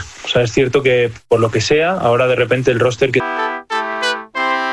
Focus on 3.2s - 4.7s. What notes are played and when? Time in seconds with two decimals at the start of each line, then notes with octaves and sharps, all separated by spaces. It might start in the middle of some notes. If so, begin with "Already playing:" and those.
Already playing: B3 E4 G4
3.37 A4
3.70 A3 E4 G4 A4
4.02 B4
4.33 C4 E4 G4 C5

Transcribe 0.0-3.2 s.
O sea, es cierto que por lo que sea, ahora de repente el roster que